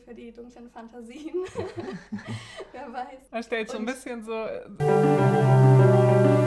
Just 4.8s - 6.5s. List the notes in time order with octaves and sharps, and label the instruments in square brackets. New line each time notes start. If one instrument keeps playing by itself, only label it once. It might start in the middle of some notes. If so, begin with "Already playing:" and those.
Already playing: [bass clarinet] D3 [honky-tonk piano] G4
[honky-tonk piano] G3
D4
[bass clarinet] C3 [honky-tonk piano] G3
[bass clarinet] D3 [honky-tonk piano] G4
[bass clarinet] C3
[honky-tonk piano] G3
D4
[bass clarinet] B2 [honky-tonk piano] G3
[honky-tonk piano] G4
G3
D4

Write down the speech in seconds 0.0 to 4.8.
für die dunklen Fantasien. Wer weiß. Man stellt so ein bisschen so äh,